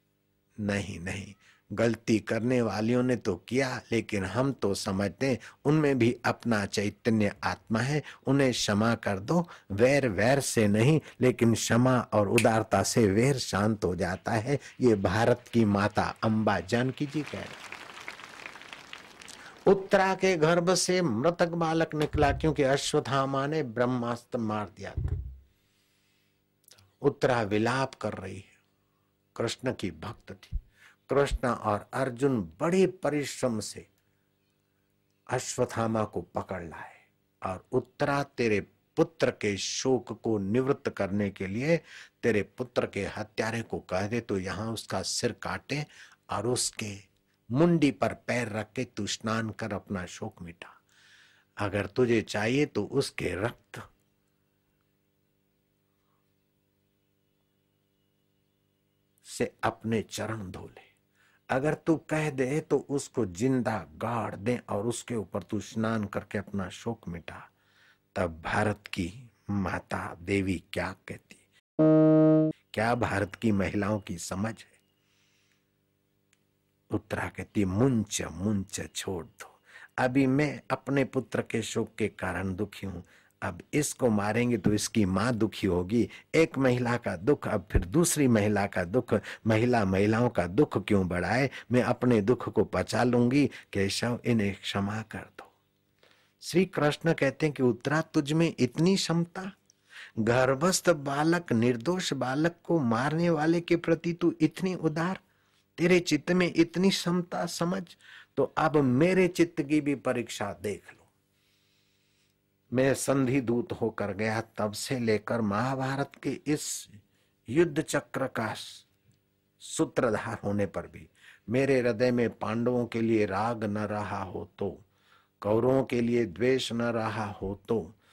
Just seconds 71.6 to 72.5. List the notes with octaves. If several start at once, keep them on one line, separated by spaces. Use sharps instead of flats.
D#3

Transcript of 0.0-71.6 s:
नहीं नहीं, गलती करने वालियों ने तो किया, लेकिन हम तो समझते उनमें भी अपना चैतन्य आत्मा है, उन्हें क्षमा कर दो, वैर वैर से नहीं, लेकिन क्षमा और उदारता से वैर शांत हो जाता है। ये भारत की माता अंबा जानकी जी कह रहे उत्तरा के गर्भ से मृतक बालक निकला क्योंकि अश्वत्थामा ने ब्रह्मास्त्र मार दिया था। उत्तरा विलाप कर रही है। कृष्ण की भक्त थी। कृष्ण और अर्जुन बड़े परिश्रम से अश्वत्थामा को पकड़ लाए और उत्तरा तेरे पुत्र के शोक को निवृत्त करने के लिए तेरे पुत्र के हत्यारे को कह दे तो यहाँ उसका सिर काटे और उसके मुंडी पर पैर रख के तू स्नान कर अपना शोक मिटा। अगर तुझे चाहिए तो उसके रक्त। से अपने चरण धो ले अगर तू कह दे तो उसको ज़िंदा गाड़ दे और उसके ऊपर तू स्नान करके अपना शोक मिटा। तब भारत की माता देवी क्या कहती?